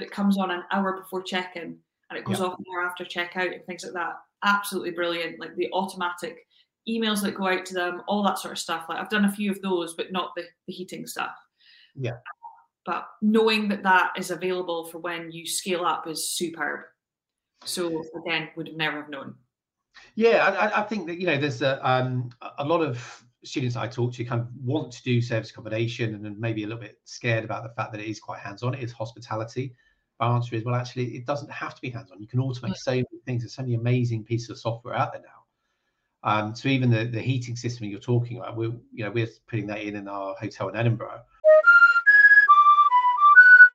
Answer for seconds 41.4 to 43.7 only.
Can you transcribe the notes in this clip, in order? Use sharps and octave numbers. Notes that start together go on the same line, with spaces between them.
D#5
F6
G#6
D6
B5
D6
F#6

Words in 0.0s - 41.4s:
it comes on an hour before check-in and it goes off an hour after checkout and things like that. Absolutely brilliant. Like the automatic emails that go out to them, all that sort of stuff. Like I've done a few of those, but not the, the heating stuff. Yeah. But knowing that that is available for when you scale up is superb. So again, would have never have known. Yeah, I, I think that you know there's a um, a lot of students I talk to kind of want to do service accommodation and maybe a little bit scared about the fact that it is quite hands-on. It is hospitality. My answer is well, actually, it doesn't have to be hands-on. You can automate so many things. There's so many amazing pieces of software out there now. Um, so even the, the heating system you're talking about, we're you know we're putting that in in our hotel in Edinburgh,